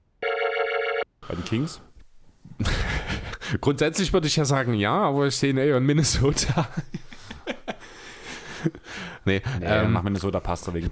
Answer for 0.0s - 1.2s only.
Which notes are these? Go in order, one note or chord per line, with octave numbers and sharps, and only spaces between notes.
A4 A#4 C#5 F5 F#5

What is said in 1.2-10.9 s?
Bei den Kings? Grundsätzlich würde ich ja sagen, ja, aber ich sehe ihn eher in Minnesota. nee, Nee, ähm, nach Minnesota passt er wegen.